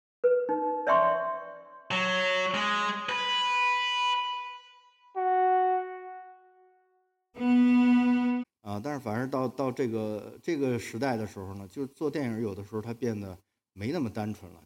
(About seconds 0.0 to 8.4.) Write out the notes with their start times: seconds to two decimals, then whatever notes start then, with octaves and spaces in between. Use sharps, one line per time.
0.24 B4
0.49 D#4
0.87 C#5 D5 E5 G5 C6 C#6
1.91 F#3
2.54 G#3
3.09 B4
5.17 F#4
7.38 B3